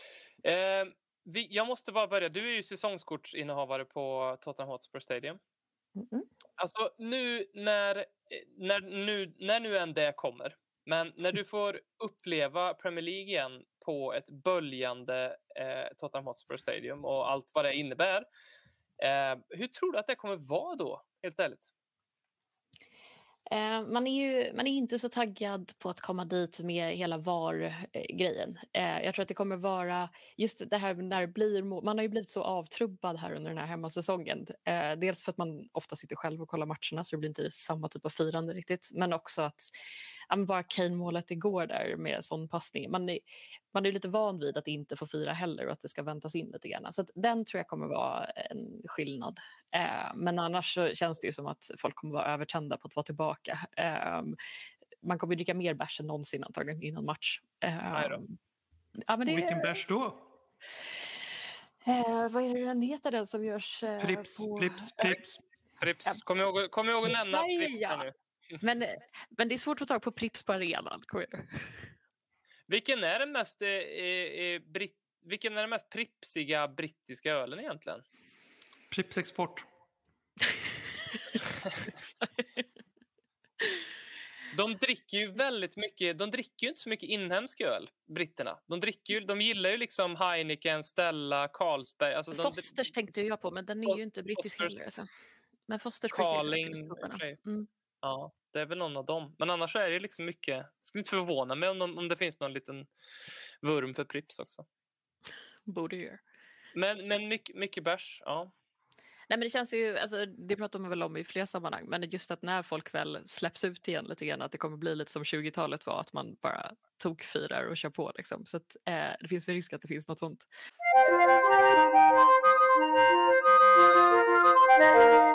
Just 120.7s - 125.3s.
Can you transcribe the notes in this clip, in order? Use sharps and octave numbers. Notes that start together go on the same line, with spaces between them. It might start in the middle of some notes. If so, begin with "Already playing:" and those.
F5
C5 G5
D#5
F4
F5
C5 G5
G4 C6
A#5
C5 G5
A#5
D#4
D#4 G5
C5
C6
C5
C5 D#6
D#6
C5
C6
D#4 A#5
C5 A#5
F4
C5
C5 D#6
C5
F4
F4
A#4
F4
F6
C5 D#6
C6
C5
G5
D#4 D#5
A#4 F5
D#4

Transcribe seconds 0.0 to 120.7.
Eh, vi, jag måste bara börja. Du är ju säsongskortsinnehavare på Tottenham Hotspur Stadium. mm, Alltså nu när, när, nu när nu än det kommer, men när du får uppleva Premier League igen på ett böljande eh, Tottenham Hotspur Stadium och allt vad det innebär. Eh, hur tror du att det kommer vara då, helt ärligt? Eh, man, är ju, man är inte så taggad på att komma dit med hela VAR-grejen. Eh, jag tror att det kommer vara just det här när det blir. Man har ju blivit så avtrubbad här under den här hemmasäsongen. Eh, dels för att man ofta sitter själv och kollar matcherna så det blir inte samma typ av firande riktigt. Men också att ja, bara Kane-målet igår där med sån passning. Man är, man är lite van vid att inte få fira heller och att det ska väntas in lite grann. Så att den tror jag kommer vara en skillnad. Eh, men annars så känns det ju som att folk kommer vara övertända på att vara tillbaka. Eh, man kommer ju dricka mer bärs än någonsin antagligen innan match. Eh, ja, men det, vilken bärs då? eh, vad är det den heter den som görs eh, Prips, på... Prips, Prips. Prips, kom ihåg, kom ihåg att nämna Prips nu. Men, men det är svårt att få tag på Prips på arenan. Vilken är den mest, eh, eh, britt, vilken är den mest pripsiga brittiska ölen egentligen? Prips Export. De dricker ju väldigt mycket, de dricker ju inte så mycket inhemsk öl, britterna. De, dricker ju, de gillar ju liksom Heineken, Stella, Carlsberg. Alltså de, Fosters tänkte jag på, men den är ju inte brittisk heller. Alltså. Men Fosters Carling, mm. Ja, det är väl någon av dem. Men annars är det liksom mycket, skulle inte förvåna mig om, de, om det finns någon liten vurm för Prips också. Borde ju. Men, men mycket, mycket bärs, ja. Nej, men det känns ju, alltså, det pratar man väl om i flera sammanhang, men just att när folk väl släpps ut igen lite grann, att det kommer bli lite som 20-talet var, att man bara tokfirar och kör på. Liksom. Så att, eh, det finns väl risk att det finns något sånt,